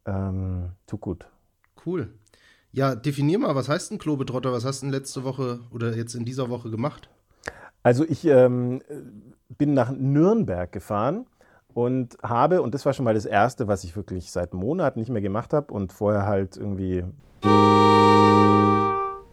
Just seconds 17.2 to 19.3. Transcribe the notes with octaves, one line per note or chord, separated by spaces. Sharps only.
G#2 G4 A#4